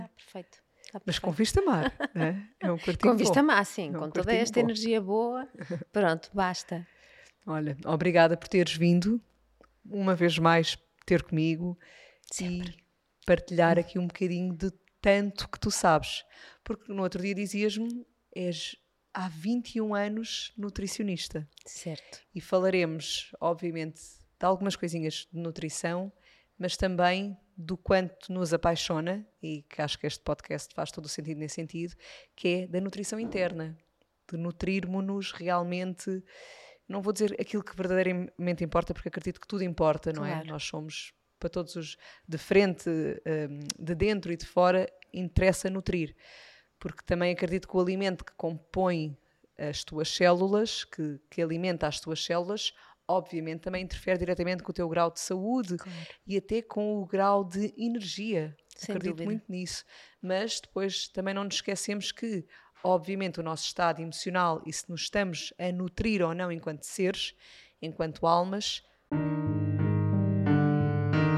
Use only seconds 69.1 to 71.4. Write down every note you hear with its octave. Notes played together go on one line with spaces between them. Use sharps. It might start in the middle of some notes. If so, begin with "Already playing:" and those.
D#3 D4
G#2
G#2 D#3
G3
D3 D4
G#2
D#3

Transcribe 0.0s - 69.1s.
Tá, perfeito. Mas com vista mar, né? é um quartinho Com vista mar, sim, é um com toda esta bom. energia boa, pronto, basta. Olha, obrigada por teres vindo, uma vez mais ter comigo Sempre. e partilhar aqui um bocadinho de tanto que tu sabes. Porque no outro dia dizias-me, és há 21 anos nutricionista. Certo. E falaremos, obviamente, de algumas coisinhas de nutrição, mas também do quanto nos apaixona, e que acho que este podcast faz todo o sentido nesse sentido, que é da nutrição interna, de nutrirmos-nos realmente, não vou dizer aquilo que verdadeiramente importa, porque acredito que tudo importa, não é? claro. é? Nós somos, para todos os de frente, hum, de dentro e de fora, interessa nutrir. Porque também acredito que o alimento que compõe as tuas células, que, que alimenta as tuas células, obviamente também interfere diretamente com o teu grau de saúde claro. e até com o grau de energia. Sem Acredito dúvida. muito nisso. Mas depois também não nos esquecemos que, obviamente, o nosso estado emocional e se nos estamos a nutrir ou não enquanto seres, enquanto almas,